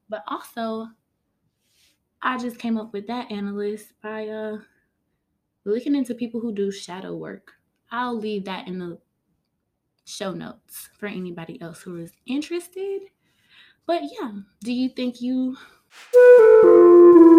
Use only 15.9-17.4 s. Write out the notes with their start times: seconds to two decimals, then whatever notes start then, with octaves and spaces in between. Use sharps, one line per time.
16.14 B4
16.39 A4
16.64 F4
17.13 E4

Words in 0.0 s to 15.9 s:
But also, I just came up with that analyst by uh looking into people who do shadow work. I'll leave that in the show notes for anybody else who is interested. But yeah, do you think you